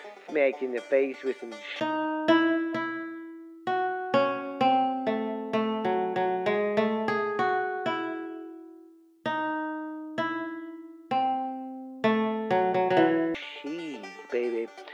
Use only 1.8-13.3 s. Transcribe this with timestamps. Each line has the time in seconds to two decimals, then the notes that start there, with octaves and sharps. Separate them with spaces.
1.81 D#4
2.28 E4
2.74 E4
3.67 F#4
4.14 C#4
4.61 C4
5.07 A3
5.53 A3
5.85 F#3
6.16 F#3
6.46 G#3
6.77 A3
7.08 G#4
7.39 F#4
7.86 E4
9.26 D#4
10.18 E4
11.11 C4
12.04 A3
12.51 F#3
12.74 F#3
12.90 F#3
12.97 E3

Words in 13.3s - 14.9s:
cheese, baby.